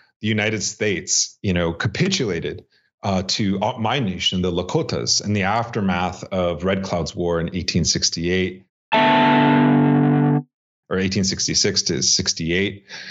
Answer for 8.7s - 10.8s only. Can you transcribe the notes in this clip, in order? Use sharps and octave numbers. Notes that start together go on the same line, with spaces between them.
D3 B3 A#4 E5 A5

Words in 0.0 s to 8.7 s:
the United States, you know, capitulated uh, to my nation, the Lakotas, in the aftermath of Red Cloud's War in 1868